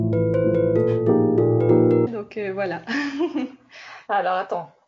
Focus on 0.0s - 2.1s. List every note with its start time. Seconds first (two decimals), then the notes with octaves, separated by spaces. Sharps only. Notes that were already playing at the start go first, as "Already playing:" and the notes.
Already playing: A1 A2 F3 A3
0.13 A1 B4
0.34 C5
0.44 A2 F3 A3
0.55 B4
0.75 A#2 A4
1.06 F3 A#3 D#4 G4 G#4
1.37 A#2 A4
1.60 B4
1.69 F3 A#3 D#4 G4 A#4
1.91 A#4